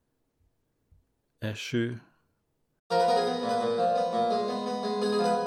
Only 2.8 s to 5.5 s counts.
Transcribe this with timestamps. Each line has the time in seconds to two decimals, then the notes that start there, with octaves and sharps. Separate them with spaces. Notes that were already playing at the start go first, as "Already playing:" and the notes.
2.91 F3 A#4
3.00 B4
3.08 B3 A#4
3.16 G#4
3.25 B3
3.43 A#2
3.49 B4
3.61 A#2
3.78 F3
3.96 B3
4.13 A#2
4.30 G#3
4.48 B3
4.66 B3
4.83 G#3
5.02 B3 G#4
5.12 G#4
5.19 F3
5.24 B4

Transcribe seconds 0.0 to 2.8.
Eső,